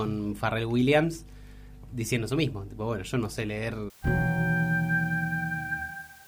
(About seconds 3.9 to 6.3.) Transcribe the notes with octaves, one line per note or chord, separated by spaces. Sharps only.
D#2 B2 E3 F#3 G5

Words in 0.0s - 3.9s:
con Pharrell Williams, diciendo eso mismo. Tipo, bueno, yo no sé leer